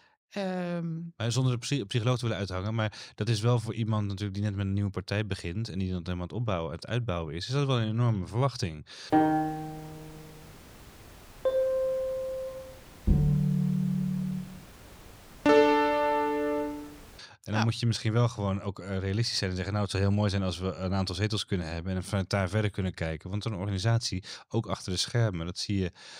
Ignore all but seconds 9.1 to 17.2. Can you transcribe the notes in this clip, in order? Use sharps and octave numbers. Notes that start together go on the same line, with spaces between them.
D#3
C5
D3 F#3
D4 A4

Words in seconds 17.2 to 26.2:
En dan moet je misschien wel gewoon ook uh, realistisch zijn en zeggen, nou het zou heel mooi zijn als we een aantal zetels kunnen hebben en vanuit daar verder kunnen kijken. Want een organisatie, ook achter de schermen, dat zie je